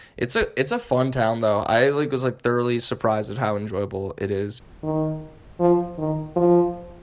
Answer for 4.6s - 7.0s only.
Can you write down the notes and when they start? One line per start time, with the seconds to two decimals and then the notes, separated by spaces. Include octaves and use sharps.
4.83 D#3
5.60 F3
5.98 D#3
6.36 F3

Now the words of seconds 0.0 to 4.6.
It's a it's a fun town though. I like was like thoroughly surprised at how enjoyable it is.